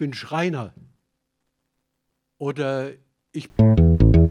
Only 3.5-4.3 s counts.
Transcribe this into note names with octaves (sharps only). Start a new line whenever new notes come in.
A2
E2
A1
E2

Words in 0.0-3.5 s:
bin Schreiner. Oder ich